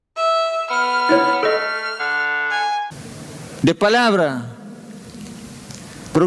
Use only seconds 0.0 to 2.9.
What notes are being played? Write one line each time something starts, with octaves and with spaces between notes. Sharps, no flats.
E5
B3 F6
D#4 E4 C#5
A3 A4 D#5 F6
D3
G#5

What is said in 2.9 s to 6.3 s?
de palabra. Pero